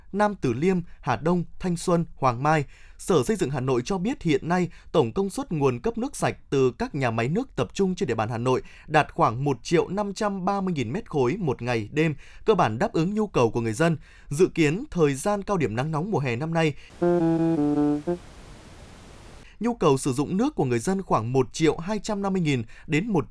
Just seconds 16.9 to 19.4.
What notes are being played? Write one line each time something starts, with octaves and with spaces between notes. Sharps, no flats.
F3
E3
E3
D3
D3
F3